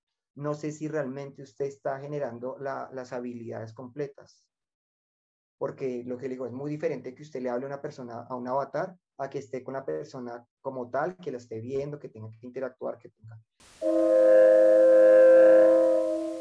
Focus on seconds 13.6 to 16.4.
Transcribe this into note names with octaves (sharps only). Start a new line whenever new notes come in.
E4 C5 D#5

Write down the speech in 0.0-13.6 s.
no sé si realmente usted está generando las habilidades completas porque lo que le digo es muy diferente que usted le hable a una persona, a un avatar, a que esté con la persona como tal, que la esté viendo, que tenga que interactuar, que tenga,